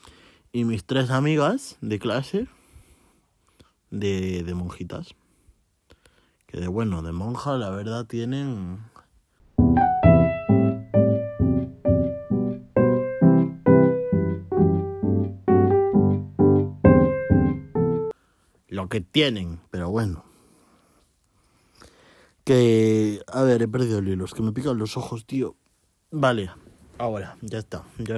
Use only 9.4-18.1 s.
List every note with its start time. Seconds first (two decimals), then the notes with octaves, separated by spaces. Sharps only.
9.58 E2 C3 E3 B3
9.77 G5
9.81 F#5
10.03 E2 C3 E3 B3 E5
10.48 A2 G3 C4
10.94 A2 G3 C4 D5
11.39 E2 C3 F#3 C4
11.85 E2 C3 F#3 C4 D5
12.30 B2 G3 B3
12.76 B2 G3 B3 C5
13.21 C3 E3 G3 C4
13.66 C3 E3 G3 C4 B4
14.12 F#2 E3 G3
14.52 F#4
14.57 F#2 E3 G3 G4
15.02 G2 F#3 A3 C4
15.48 G2 F#3 A3 C4 F#4
15.70 G4
15.93 G2 D3 G3 B3
16.39 G2 D3 G3 B3
16.84 E2 D3 G3 C4 C5
17.30 E2 D3 G3 C4
17.75 C3 E3 B3 A4